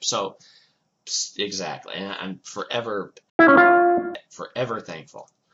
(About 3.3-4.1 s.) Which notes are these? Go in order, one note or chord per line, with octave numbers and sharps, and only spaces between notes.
E4
C#4
F4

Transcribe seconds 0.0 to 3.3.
So exactly, and I'm forever,